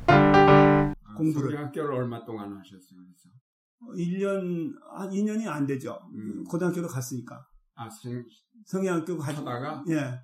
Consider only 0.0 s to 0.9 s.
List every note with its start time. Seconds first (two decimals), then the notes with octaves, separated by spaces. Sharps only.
0.08 D3 G3 F4
0.34 G4
0.47 D3 G3